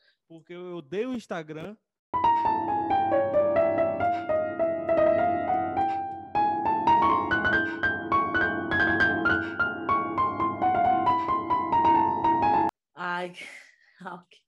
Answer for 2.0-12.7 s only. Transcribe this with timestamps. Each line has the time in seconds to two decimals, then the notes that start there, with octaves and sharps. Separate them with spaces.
2.14 B5
2.24 A#5
2.45 A5
2.68 G#5
2.90 G5
3.12 C#5
3.34 D5
3.56 E5
3.78 E5
4.00 F5
4.29 D#5
4.59 E5
4.89 E5
4.97 D#5
5.06 E5
5.18 F5
5.48 F#5
5.77 G5
6.35 G#5
6.65 A5
6.87 A#5
7.02 C#6
7.09 C6
7.31 F#6
7.45 F#6
7.53 G6
7.83 G6
8.12 C#6
8.35 F#6
8.41 G6
8.71 G#6
8.80 G6
8.87 G#6
9.00 G6
9.25 F6
9.29 F#6
9.60 F6
9.89 C#6
10.18 C6
10.40 C6
10.62 F#5
10.75 F5
10.85 F#5
11.06 B5
11.28 C6
11.50 B5
11.72 A#5
11.85 A#5
11.95 A5
12.24 A#5
12.42 G#5
12.54 A5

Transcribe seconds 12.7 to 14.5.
Ai, ok.